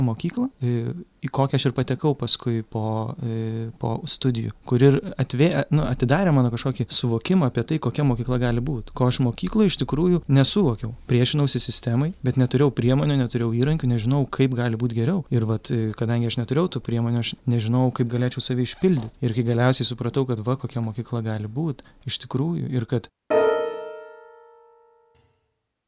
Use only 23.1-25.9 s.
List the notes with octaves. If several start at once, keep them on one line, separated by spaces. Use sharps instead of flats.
A4 A#4 D#5